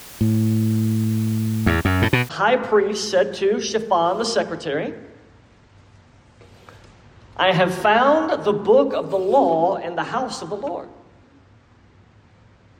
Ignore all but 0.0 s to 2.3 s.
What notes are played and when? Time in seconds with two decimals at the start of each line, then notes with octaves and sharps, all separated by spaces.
0.21 A2
1.66 E2
1.85 F#2
2.02 A2
2.13 B2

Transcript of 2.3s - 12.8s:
high priest, said to Shaphan, the secretary, I have found the book of the law in the house of the Lord.